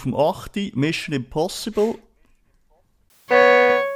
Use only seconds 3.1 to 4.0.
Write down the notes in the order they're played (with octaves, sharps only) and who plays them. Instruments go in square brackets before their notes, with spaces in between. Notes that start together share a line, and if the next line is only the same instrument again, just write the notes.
[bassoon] B3 [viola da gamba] C#5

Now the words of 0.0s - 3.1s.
dem 8. Mission Impossible.